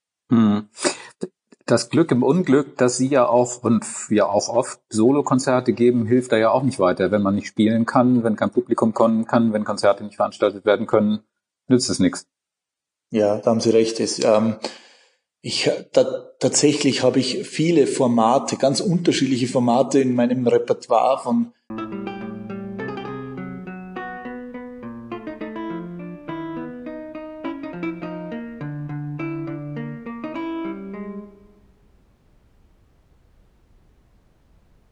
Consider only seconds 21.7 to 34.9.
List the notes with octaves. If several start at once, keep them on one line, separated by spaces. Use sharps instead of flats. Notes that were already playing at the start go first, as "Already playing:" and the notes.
Already playing: A2
E4
G3
G4
A2
G3
C3 A4
G#4
G4
C3 G#4
F#3
F#3
B3 F#4
B3
B3
A#2
A3 F4
D#4
A3 D#4
E4
F3
D4
D#3 E4
B3
D#4
D#4
C#4 E4
D#4
F3
E4
F3 D#4
A#3
D3
D3
D3 E4
D3
A#3
A#3
D#4
C#4 E4
G3
G#3